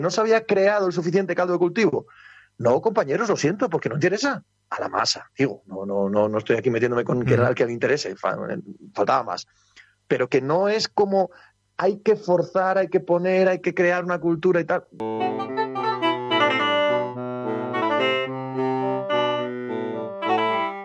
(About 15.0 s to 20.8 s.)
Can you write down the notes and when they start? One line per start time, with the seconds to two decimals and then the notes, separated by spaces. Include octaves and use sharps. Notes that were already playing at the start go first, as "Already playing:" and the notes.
Already playing: A2
15.19 C3 F#4
15.38 G4
15.48 C3
15.57 A4
15.75 B2 G4
15.83 A4
15.91 G4
16.03 B2 E4
16.31 A2 E4
16.40 D4
16.49 C4
16.59 G3 D4
16.87 B2
17.15 B2
17.43 A2
17.71 A2 F#4
17.82 E4
17.90 D4
17.98 C3 C4
18.27 C3
18.54 C3
18.82 G3
19.10 B2 D4
19.37 B2
19.66 A2
19.94 G3
20.21 A2 E4
20.29 F#4
20.38 E4
20.49 G3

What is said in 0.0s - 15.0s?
no se había creado el suficiente caldo de cultivo. No, compañeros, lo siento, porque no interesa. A la masa, digo, no, no, no, no estoy aquí metiéndome con que el que le interese, fa- faltaba más. Pero que no es como hay que forzar, hay que poner, hay que crear una cultura y tal.